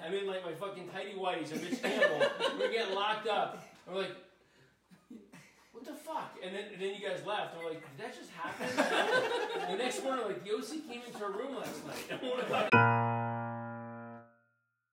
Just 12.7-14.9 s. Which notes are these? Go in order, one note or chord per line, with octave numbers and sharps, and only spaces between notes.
A#2 A#3 B5 F6 F#6 D#7